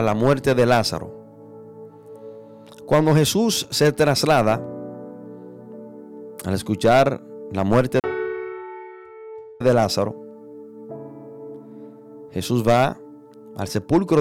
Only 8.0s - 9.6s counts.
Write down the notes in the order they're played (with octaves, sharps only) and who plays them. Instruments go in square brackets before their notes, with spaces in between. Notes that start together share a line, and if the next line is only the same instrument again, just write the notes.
[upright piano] F#4 [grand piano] A4